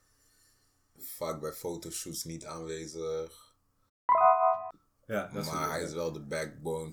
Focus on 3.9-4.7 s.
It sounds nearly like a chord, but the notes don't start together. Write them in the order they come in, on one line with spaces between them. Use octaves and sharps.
B5 C6 E5 D#6 F#5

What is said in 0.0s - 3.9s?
Vaak bij fotoshoots niet aanwezig.